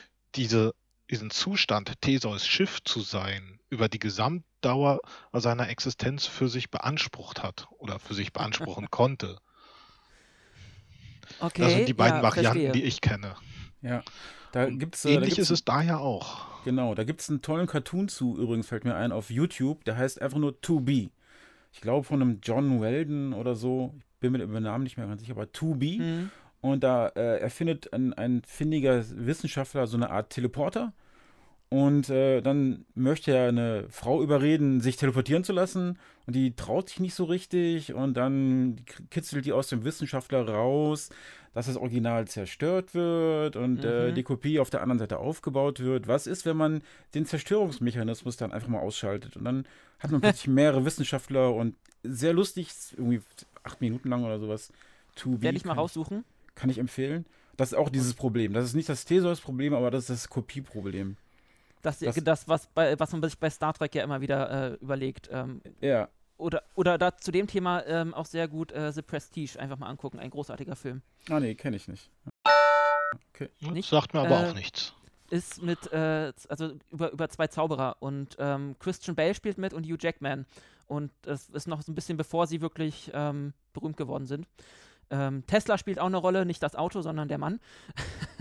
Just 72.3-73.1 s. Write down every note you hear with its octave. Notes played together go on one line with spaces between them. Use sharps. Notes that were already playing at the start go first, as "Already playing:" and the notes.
D5 A5 E6 F#6 A#6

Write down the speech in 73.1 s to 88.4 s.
Okay. Nicht? Sagt mir aber Äh, auch nichts. Ist mit, äh, also über, über zwei Zauberer und ähm, Christian Bale spielt mit und Hugh Jackman. Und das ist noch so ein bisschen bevor sie wirklich ähm, berühmt geworden sind. Ähm, Tesla spielt auch eine Rolle, nicht das Auto, sondern der Mann.